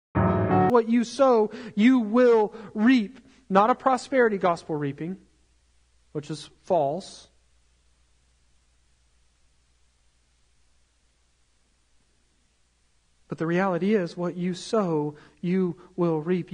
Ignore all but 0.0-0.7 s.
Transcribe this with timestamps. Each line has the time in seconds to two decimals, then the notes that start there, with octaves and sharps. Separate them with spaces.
0.15 A1 G#2 F#3
0.48 D3 F#3 C#4 F#4